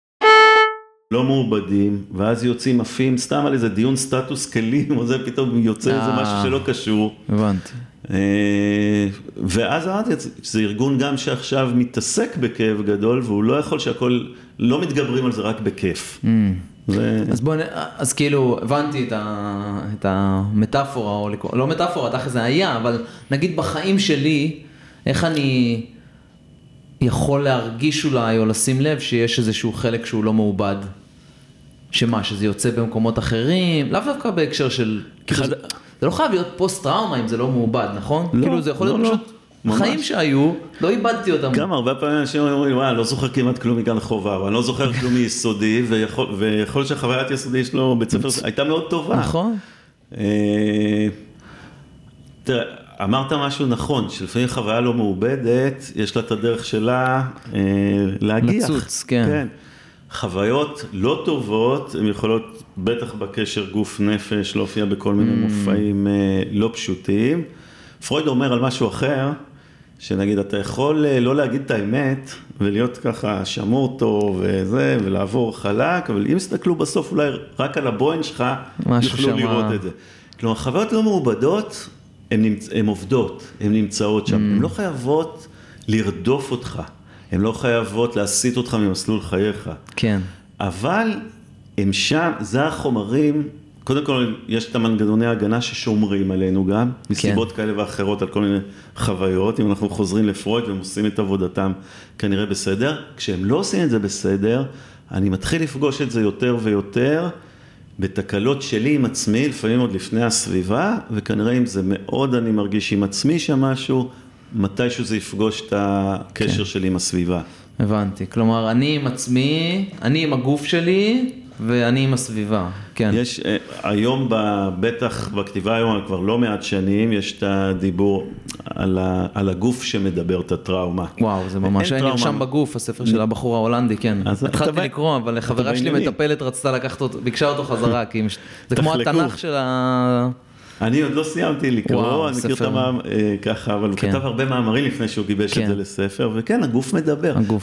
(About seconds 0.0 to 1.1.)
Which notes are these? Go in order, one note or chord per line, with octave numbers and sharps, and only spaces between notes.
A4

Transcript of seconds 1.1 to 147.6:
לא מעובדים, ואז יוצאים עפים סתם על איזה דיון סטטוס כלים, או זה פתאום יוצא איזה אה. משהו שלא קשור. הבנתי. אה, ואז אמרתי, שזה ארגון גם שעכשיו מתעסק בכאב גדול, והוא לא יכול שהכל, לא מתגברים על זה רק בכיף. זה- אז בוא, אז כאילו, הבנתי את, ה, את המטאפורה, או לא מטאפורה, תכף זה היה, אבל נגיד בחיים שלי, איך אני יכול להרגיש אולי, או לשים לב שיש איזשהו חלק שהוא לא מעובד. שמה, שזה יוצא במקומות אחרים, לאו דווקא בהקשר של, כאילו, זה, זה לא חייב להיות פוסט טראומה אם זה לא מעובד, נכון? לא, כאילו זה יכול להיות לא, לא, פשוט. חיים שהיו, לא איבדתי אותם. גם הרבה פעמים אנשים אומרים, וואי, אני לא זוכר כמעט כלום מגן חובה, או אני לא זוכר כלום מיסודי, ויכול להיות שהחוויית יסודי שלו בית ספר הייתה מאוד טובה. נכון. אה, תראה, אמרת משהו נכון, שלפעמים חוויה לא מעובדת, יש לה את הדרך שלה אה, להגיח. לצוץ, כן. כן. חוויות לא טובות, הן יכולות, בטח בקשר גוף נפש, להופיע בכל מיני Mm. מופעים אה, לא פשוטים. פרויד אומר על משהו אחר, שנגיד, אתה יכול אה, לא להגיד את האמת, ולהיות ככה שמור טוב וזה, ולעבור חלק, אבל אם יסתכלו בסוף אולי רק על הבוין שלך, יוכלו שמה- לראות את זה. כלומר, חוויות לא מעובדות, הן נמצ... עובדות, הן נמצאות שם, הן לא חייבות לרדוף אותך, הן לא חייבות להסיט אותך ממסלול חייך, כן. אבל הם שם, זה החומרים, קודם כל יש את המנגנוני ההגנה ששומרים עלינו גם, מסיבות כאלה ואחרות על כל מיני חוויות, אם אנחנו חוזרים לפרויד והם עושים את עבודתם כנראה בסדר, כשהם לא עושים את זה בסדר, אני מתחיל לפגוש את זה יותר ויותר. בתקלות שלי עם עצמי, לפעמים עוד לפני הסביבה, וכנראה אם זה מאוד אני מרגיש עם עצמי שם משהו, מתישהו זה יפגוש את הקשר כן. שלי עם הסביבה. הבנתי. כלומר, אני עם עצמי, אני עם הגוף שלי, ואני עם הסביבה. כן. יש, אה, היום, בטח בכתיבה היום, כבר לא מעט שנים, יש את הדיבור על, ה, על הגוף שמדבר את הטראומה. וואו, זה ממש אין היה נרשם טראומה. בגוף, הספר של הבחור ההולנדי, כן. אז אתה התחלתי ב- לקרוא, אבל אתה חברה שלי. מטפלת רצתה לקחת אותו, ביקשה אותו חזרה, כי זה כמו. התנ"ך של ה... אני עוד לא סיימתי לקרוא, וואו, אני מכיר את. המאמר, אה, ככה, אבל הוא כן. כתב הרבה מאמרים לפני שהוא גיבש כן. את זה לספר, וכן, הגוף מדבר. הגוף.